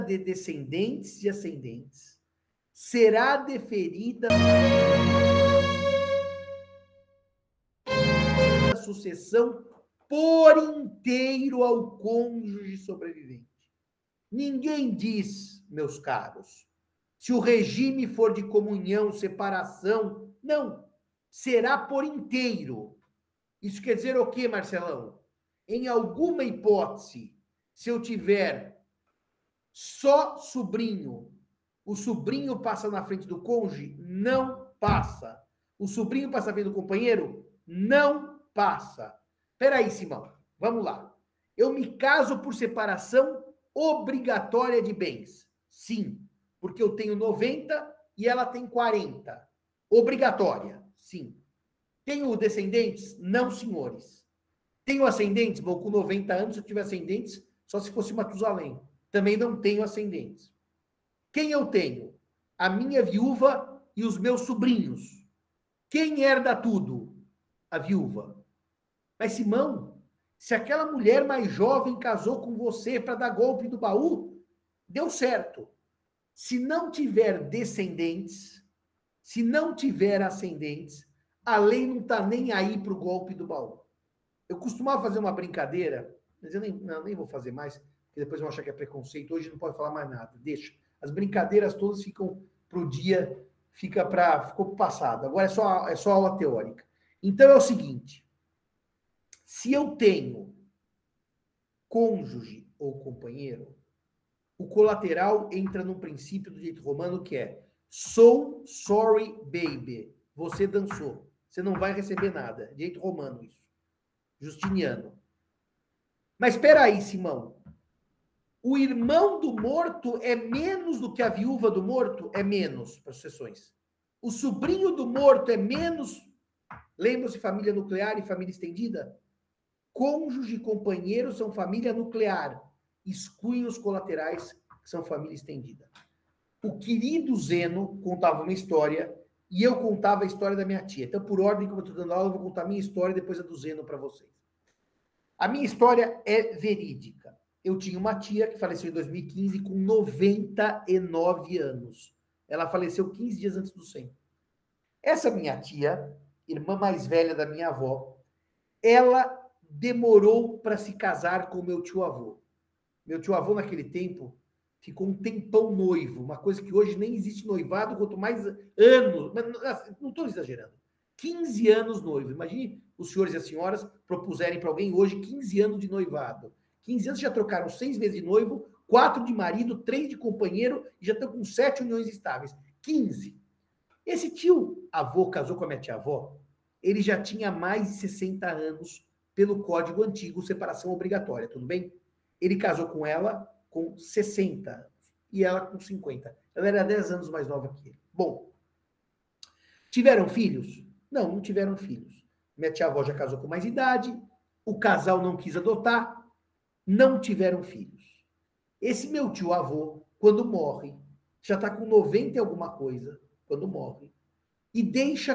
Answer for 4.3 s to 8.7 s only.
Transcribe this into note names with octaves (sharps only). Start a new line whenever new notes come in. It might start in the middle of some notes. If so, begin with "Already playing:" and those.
Already playing: F#2 C#3 F3 A#3 D#5
C#5
D#2 C#3 F3 G#3 C5
C5